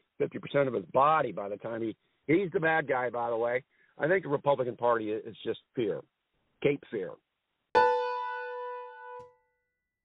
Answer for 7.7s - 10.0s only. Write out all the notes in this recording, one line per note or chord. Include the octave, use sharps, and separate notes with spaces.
B4 A5